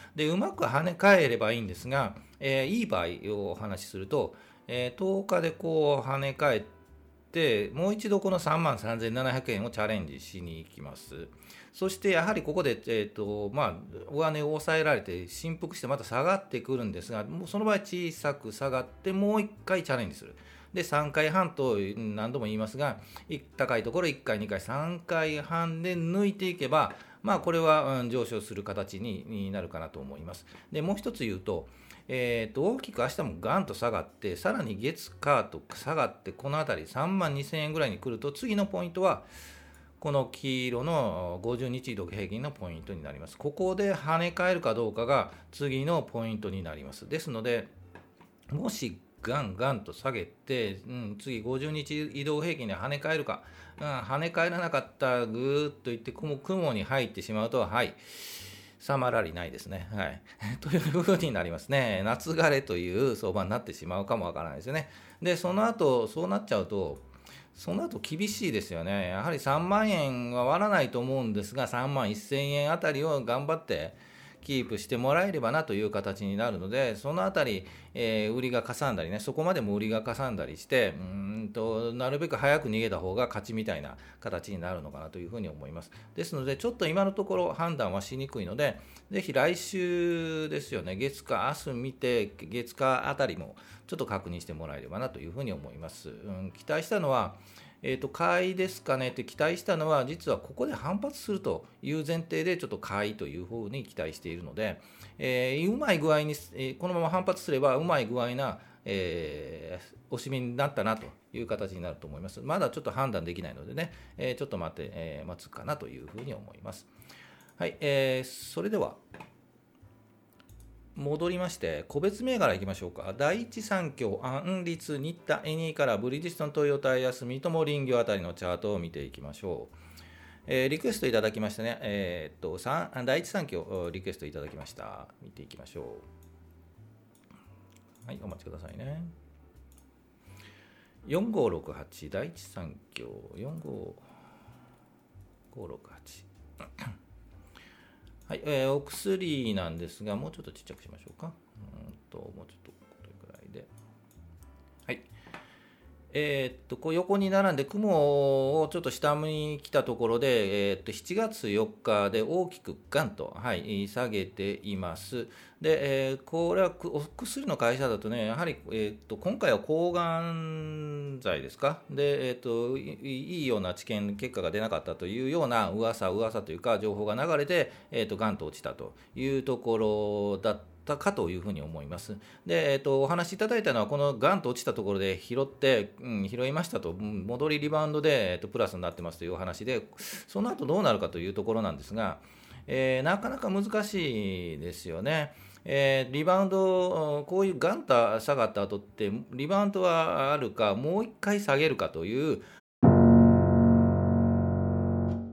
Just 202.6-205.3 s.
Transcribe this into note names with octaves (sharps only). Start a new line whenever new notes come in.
F#1 A#2